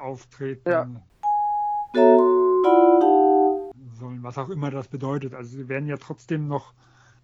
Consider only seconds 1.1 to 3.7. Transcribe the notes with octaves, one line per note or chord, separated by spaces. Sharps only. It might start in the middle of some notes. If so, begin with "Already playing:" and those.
G#5
B3 F#4 A4 C#5 E5 A#5
F#4 C6
E4 F4 D5 F#5 B5
D#4 G4 F5 F#5 A5